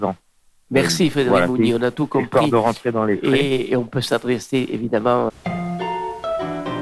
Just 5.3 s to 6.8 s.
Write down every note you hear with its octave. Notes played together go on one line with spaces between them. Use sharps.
F3 F5
F#4 A4 F5 A#5
E5
E3 D4 E4 F#4
B2 F3 D4 D#4 G4 C5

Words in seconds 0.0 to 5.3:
ans. Merci Frédéric Mouni, on a tout compris. de rentrer dans les frais. Et, on peut s'adresser évidemment,